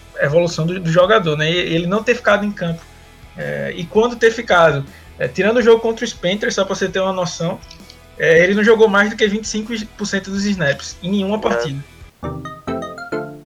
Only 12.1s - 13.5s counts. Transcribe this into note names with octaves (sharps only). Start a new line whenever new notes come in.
E2 C3 D#3 D5
D#5
F2 C3 E3 A3 C4 E5
D#5
F5
D3 F3 A3 F5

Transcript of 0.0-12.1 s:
a evolução do, do jogador, né? Ele não ter ficado em campo é, e quando ter ficado, é, tirando o jogo contra os Panthers, só para você ter uma noção, é, ele não jogou mais do que 25% dos snaps em nenhuma partida.